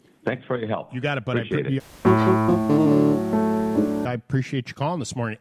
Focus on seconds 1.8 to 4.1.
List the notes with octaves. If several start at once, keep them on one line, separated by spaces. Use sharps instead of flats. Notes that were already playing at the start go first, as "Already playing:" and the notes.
A2 F#3
F#3
A2 F3
D3
D#3
D3 F#3
A3
G#2 D4